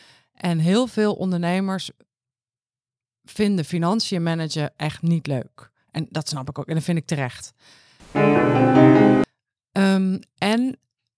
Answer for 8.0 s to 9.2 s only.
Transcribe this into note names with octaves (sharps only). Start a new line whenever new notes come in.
D3 G#3
B2
C4
C3 D#4
G#3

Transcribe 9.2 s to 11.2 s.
Ehm, en